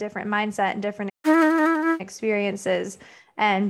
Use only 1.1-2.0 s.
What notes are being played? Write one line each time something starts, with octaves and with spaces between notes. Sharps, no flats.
D#4
E4
D#4
E4
D#4
E4
D#4
E4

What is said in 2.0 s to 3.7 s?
experiences and